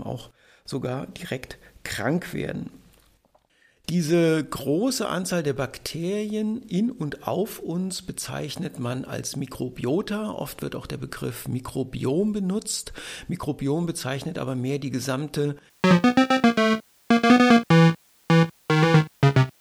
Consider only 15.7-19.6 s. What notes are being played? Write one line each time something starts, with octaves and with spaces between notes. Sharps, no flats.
F#3
F3
B3
C4
C4
A#3
A3
A#3
A#3
B3
B3
A#3
E3
E3
D#3
E3
D#3
C#3
C3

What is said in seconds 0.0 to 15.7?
auch sogar direkt krank werden. Diese große Anzahl der Bakterien in und auf uns bezeichnet man als Mikrobiota. Oft wird auch der Begriff Mikrobiom benutzt. Mikrobiom bezeichnet aber mehr die gesamte